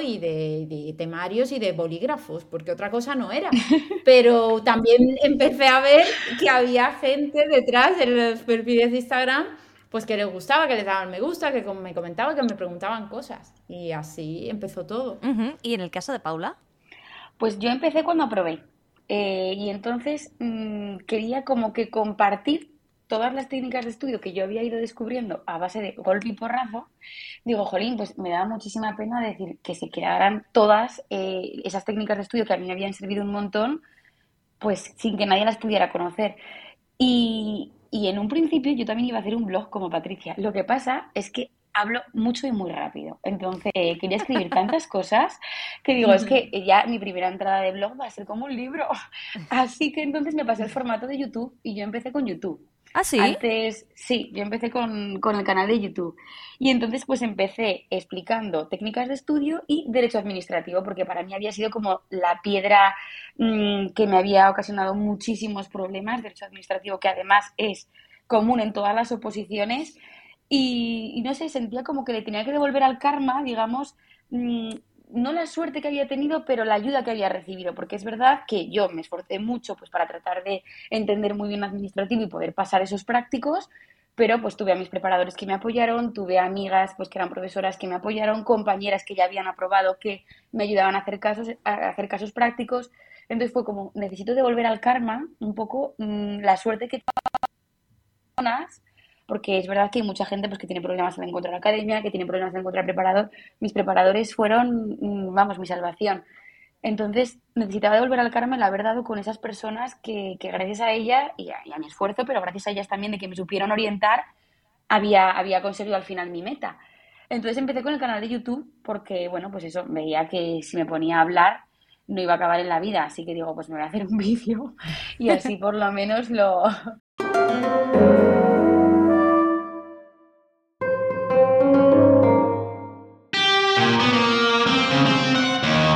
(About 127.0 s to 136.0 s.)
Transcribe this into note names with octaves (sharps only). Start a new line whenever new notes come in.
G4
F5
B3
C4
F#1 G#3 C4 C#5 F#5
A#4
E4
D5
C5
C5
C4
C#4
C#4
G#2
A#3
G4
A#2
B3
A#3
C4
C#3
C4
F#5
D#2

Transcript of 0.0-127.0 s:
y de, temarios y de bolígrafos, porque otra cosa no era. Pero también empecé a ver que había gente detrás de los perfiles de Instagram pues que les gustaba, que les daban me gusta, que me comentaban, que me preguntaban cosas. Y así empezó todo. ¿Y en el caso de Paula? Pues yo empecé cuando aprobé. Eh, y entonces mm, quería como que compartir todas las técnicas de estudio que yo había ido descubriendo a base de golpe y porrazo, digo, jolín, pues me da muchísima pena decir que se quedaran todas eh, esas técnicas de estudio que a mí me habían servido un montón, pues sin que nadie las pudiera conocer. Y, en un principio yo también iba a hacer un blog como Patricia. Lo que pasa es que hablo mucho y muy rápido. Entonces, eh, quería escribir tantas cosas que digo, es que ya mi primera entrada de blog va a ser como un libro. Así que entonces me pasé el formato de YouTube y yo empecé con YouTube. ¿Ah, sí? Antes, sí, yo empecé con, el canal de YouTube. Y entonces, pues empecé explicando técnicas de estudio y derecho administrativo, porque para mí había sido como la piedra mm, que me había ocasionado muchísimos problemas. Derecho administrativo, que además es común en todas las oposiciones. Y, no sé, sentía como que le tenía que devolver al karma, digamos, mm, no la suerte que había tenido, pero la ayuda que había recibido, porque es verdad que yo me esforcé mucho pues para tratar de entender muy bien administrativo y poder pasar esos prácticos, pero pues tuve a mis preparadores que me apoyaron, tuve amigas pues que eran profesoras que me apoyaron, compañeras que ya habían aprobado que me ayudaban a hacer casos a hacer casos prácticos. Entonces fue como necesito devolver al karma un poco mm, la suerte que porque es verdad que hay mucha gente pues, que tiene problemas en encontrar academia, que tiene problemas en encontrar preparador. Mis preparadores fueron, mm, vamos, mi salvación. Entonces necesitaba devolver al karma el haber dado con esas personas que, que gracias a ella y a, mi esfuerzo, pero gracias a ellas también de que me supieron orientar, había, había conseguido al final mi meta. Entonces empecé con el canal de YouTube porque, bueno, pues eso, veía que si me ponía a hablar no iba a acabar en la vida, así que digo, pues me voy a hacer un vídeo y así por lo menos lo,